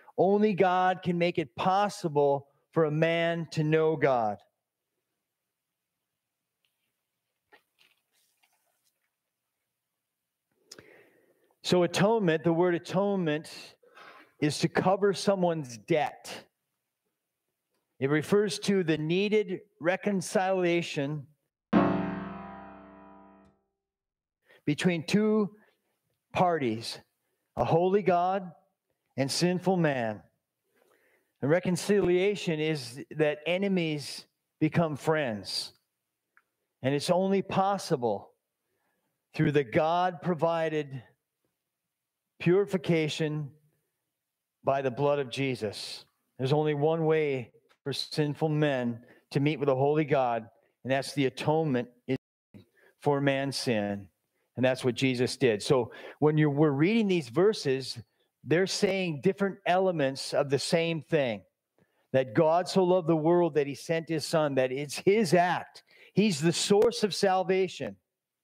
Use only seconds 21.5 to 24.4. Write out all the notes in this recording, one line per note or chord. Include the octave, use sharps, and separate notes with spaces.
C2 G2 C3 F3 C#5